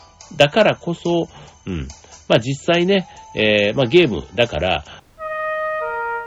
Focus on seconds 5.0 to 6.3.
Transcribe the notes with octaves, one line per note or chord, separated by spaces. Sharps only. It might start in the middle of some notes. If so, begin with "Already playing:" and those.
D#5
A#4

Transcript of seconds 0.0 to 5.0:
だからこそ、うん。まあ実際ね、えー、まあゲームだから、